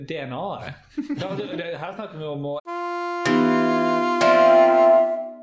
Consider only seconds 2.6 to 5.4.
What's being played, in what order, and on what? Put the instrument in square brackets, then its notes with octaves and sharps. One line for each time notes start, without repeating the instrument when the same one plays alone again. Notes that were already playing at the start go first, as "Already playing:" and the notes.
[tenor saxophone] F4
[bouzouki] E3 [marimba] B3 D#4 G4
[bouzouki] F3 A#3 C4 [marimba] D5 [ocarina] E5